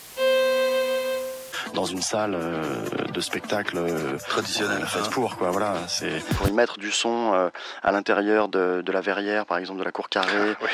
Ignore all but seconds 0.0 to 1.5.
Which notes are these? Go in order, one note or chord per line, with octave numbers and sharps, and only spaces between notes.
B3 C5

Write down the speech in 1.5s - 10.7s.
dans une salle euh, de spectacle traditionnelle faite pour quoi. Voilà, c'est pour y mettre du son euh, à l'intérieur de, de la verrière, par exemple de la cour carrée,